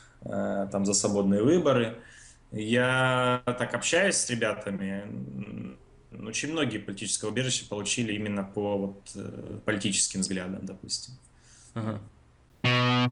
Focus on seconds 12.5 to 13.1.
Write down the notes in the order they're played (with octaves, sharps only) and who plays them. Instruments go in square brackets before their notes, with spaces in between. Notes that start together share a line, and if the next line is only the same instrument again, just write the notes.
[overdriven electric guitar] B2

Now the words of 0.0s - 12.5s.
э, там за свободные выборы. Я так общаюсь с ребятами, очень многие политическое убежище получили именно по вот, э, политическим взглядам, допустим. Ага.